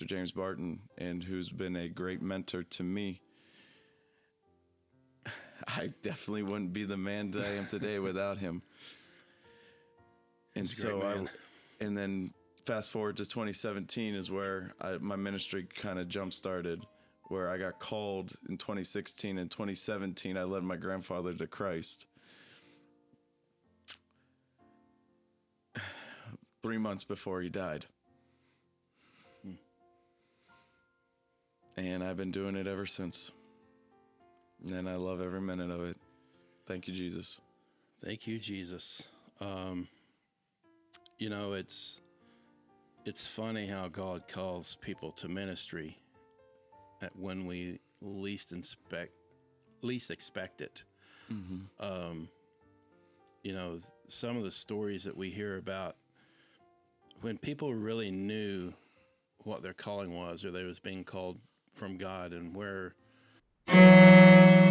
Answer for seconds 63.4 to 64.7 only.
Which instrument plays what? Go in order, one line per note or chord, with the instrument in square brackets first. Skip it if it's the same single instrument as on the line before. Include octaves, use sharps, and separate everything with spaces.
[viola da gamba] E3 F#3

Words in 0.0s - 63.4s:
James Barton, and who's been a great mentor to me. I definitely wouldn't be the man that I am today without him. And so I, and then fast forward to 2017 is where I, my ministry kind of jump started where I got called in 2016 and 2017 I led my grandfather to Christ. 3 months before he died. And I've been doing it ever since. And I love every minute of it. Thank you Jesus. Thank you Jesus. Um, you know, it's it's funny how God calls people to ministry at when we least inspect, least expect it. Mm-hmm. Um, you know, some of the stories that we hear about when people really knew what their calling was, or they was being called from God, and where